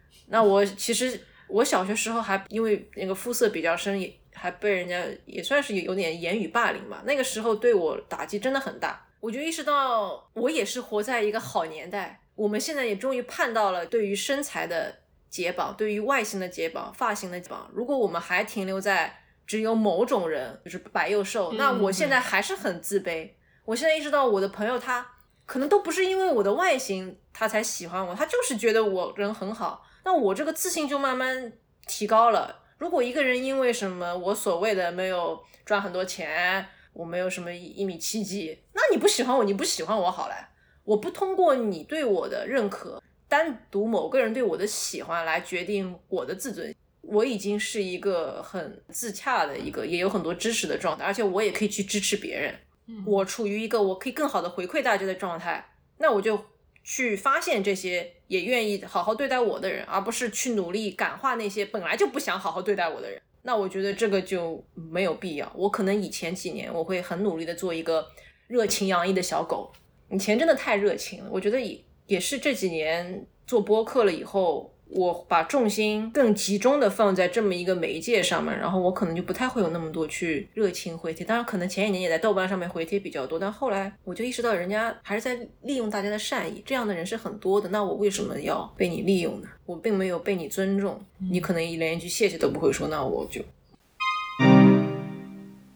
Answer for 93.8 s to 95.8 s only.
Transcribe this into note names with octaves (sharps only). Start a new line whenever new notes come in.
C6 D#6
C3 D#3 G3 A#5 D6